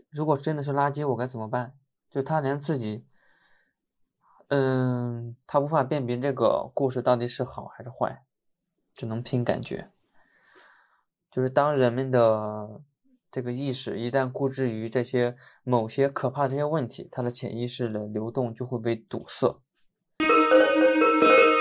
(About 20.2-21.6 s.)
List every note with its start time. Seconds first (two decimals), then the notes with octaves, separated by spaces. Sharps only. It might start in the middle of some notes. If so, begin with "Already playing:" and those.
Already playing: D#4
20.29 A#4
20.51 C5
20.60 C#5
20.81 C5
21.01 A#4
21.22 D#4 A#4
21.30 C5
21.38 A#4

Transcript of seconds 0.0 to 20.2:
如果真的是垃圾，我该怎么办？就他连自己，嗯，他无法辨别这个故事到底是好还是坏，只能凭感觉。就是当人们的。这个意识一旦固执于这些某些可怕这些问题，他的潜意识的流动就会被堵塞。